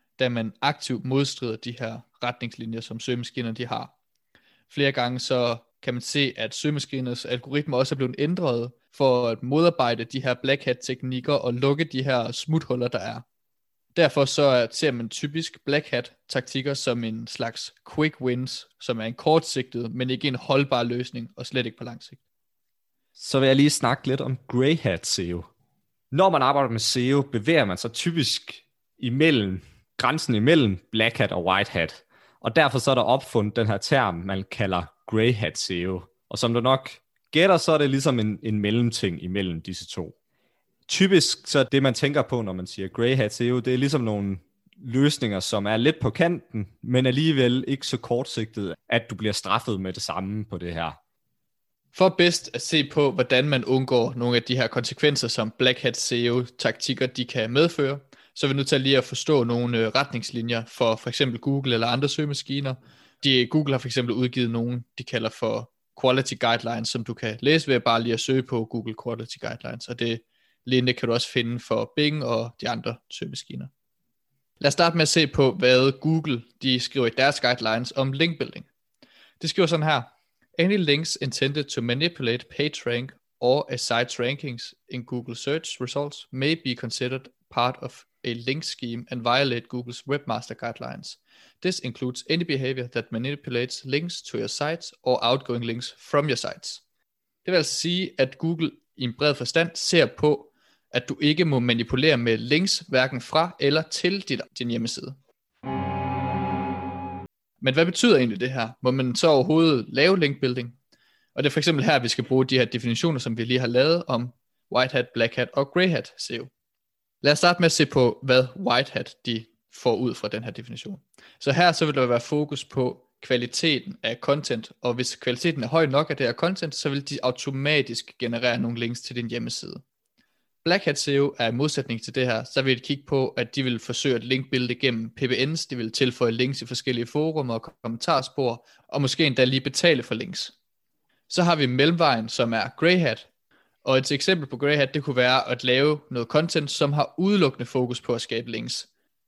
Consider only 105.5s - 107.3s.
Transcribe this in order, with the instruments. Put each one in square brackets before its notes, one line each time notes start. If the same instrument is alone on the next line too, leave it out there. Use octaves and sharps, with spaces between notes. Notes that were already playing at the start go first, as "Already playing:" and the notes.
[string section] F#2 C3 G3 [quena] G#5